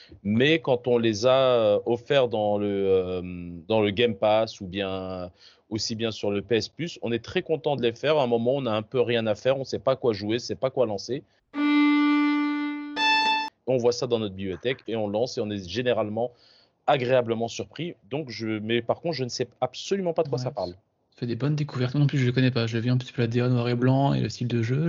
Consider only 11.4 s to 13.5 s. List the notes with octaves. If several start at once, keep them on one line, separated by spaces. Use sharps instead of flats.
D4
A5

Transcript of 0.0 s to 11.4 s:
Mais quand on les a euh, offerts dans le, euh, dans le Game Pass ou bien aussi bien sur le PS Plus, on est très content de les faire. À un moment, on a un peu rien à faire, on ne sait pas quoi jouer, on ne sait pas quoi lancer.